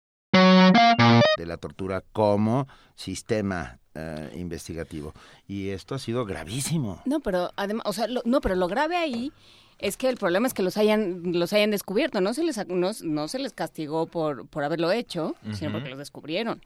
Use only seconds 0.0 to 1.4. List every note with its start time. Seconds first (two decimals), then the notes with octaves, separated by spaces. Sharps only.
0.34 F#3
0.75 A#3 F5
0.99 A#2
1.21 D5 D#5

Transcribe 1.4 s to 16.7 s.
de la tortura como sistema eh, investigativo. Y esto ha sido gravísimo. No, pero además, o sea, lo- no, pero lo grave ahí es que el problema es que los hayan los hayan descubierto, no se les no, no se les castigó por por haberlo hecho, sino porque los descubrieron.